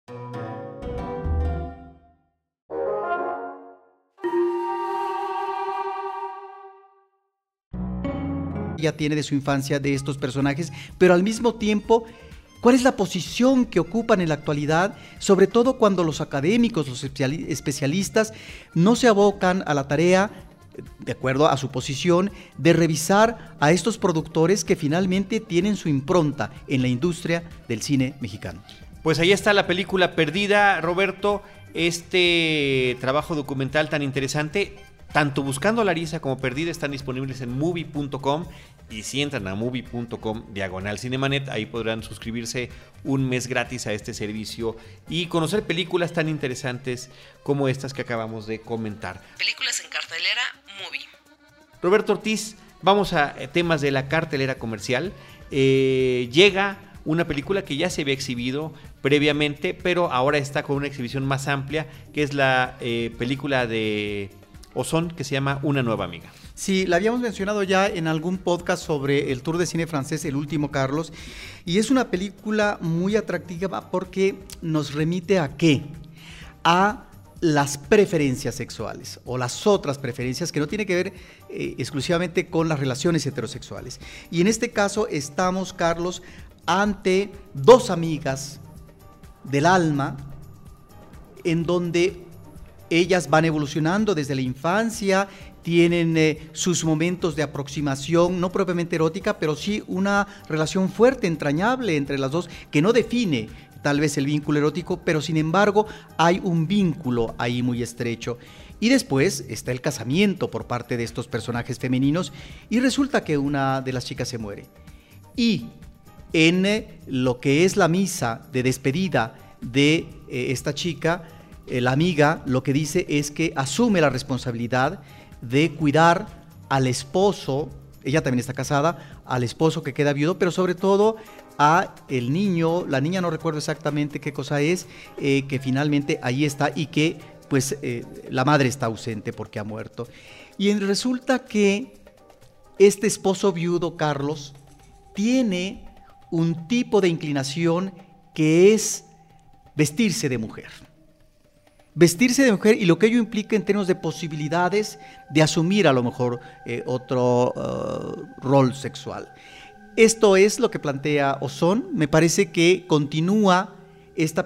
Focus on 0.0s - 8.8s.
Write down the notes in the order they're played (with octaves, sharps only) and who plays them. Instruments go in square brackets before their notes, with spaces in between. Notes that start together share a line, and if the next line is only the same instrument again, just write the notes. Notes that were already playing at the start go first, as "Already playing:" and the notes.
[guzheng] B2
A2 C#3
[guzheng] G2 B3 F#5 [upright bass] D#3 F3
[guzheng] F2 G4
[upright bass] D#2 D#3
[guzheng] C4 F4
[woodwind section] D#2
G#3
F4
F#2
[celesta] F4 [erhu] G4 [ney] A#5
[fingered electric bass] B1 F#3
[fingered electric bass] F2 D#3 [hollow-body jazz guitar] C#4
[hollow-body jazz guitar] C#2 G#3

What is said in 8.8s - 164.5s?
ella tiene de su infancia de estos personajes, pero al mismo tiempo ¿Cuál es la posición que ocupan en la actualidad, sobre todo cuando los académicos, los especialistas, no se abocan a la tarea, de acuerdo a su posición, de revisar a estos productores que finalmente tienen su impronta en la industria del cine mexicano? Pues ahí está la película Perdida, Roberto, este trabajo documental tan interesante. Tanto Buscando a Larisa como Perdida están disponibles en movie.com y si entran a movie.com diagonal cinemanet, ahí podrán suscribirse un mes gratis a este servicio y conocer películas tan interesantes como estas que acabamos de comentar. Películas en cartelera, movie. Roberto Ortiz, vamos a eh, temas de la cartelera comercial. Eh, llega una película que ya se había exhibido previamente, pero ahora está con una exhibición más amplia, que es la eh, película de Ozón, que se llama Una nueva amiga. Sí, la habíamos mencionado ya en algún podcast sobre el Tour de Cine Francés, El Último Carlos, y es una película muy atractiva porque nos remite a qué? A las preferencias sexuales o las otras preferencias que no tiene que ver eh, exclusivamente con las relaciones heterosexuales. Y en este caso estamos, Carlos, ante dos amigas del alma en donde ellas van evolucionando desde la infancia tienen eh, sus momentos de aproximación, no propiamente erótica, pero sí una relación fuerte, entrañable entre las dos, que no define tal vez el vínculo erótico, pero sin embargo hay un vínculo ahí muy estrecho. Y después está el casamiento por parte de estos personajes femeninos y resulta que una de las chicas se muere. Y en eh, lo que es la misa de despedida de eh, esta chica, la amiga lo que dice es que asume la responsabilidad de cuidar al esposo, ella también está casada, al esposo que queda viudo, pero sobre todo a el niño, la niña no recuerdo exactamente qué cosa es, eh, que finalmente ahí está y que pues eh, la madre está ausente porque ha muerto. Y resulta que este esposo viudo, Carlos, tiene un tipo de inclinación que es vestirse de mujer vestirse de mujer y lo que ello implica en términos de posibilidades de asumir a lo mejor eh, otro uh, rol sexual. Esto es lo que plantea Ozón. Me parece que continúa esta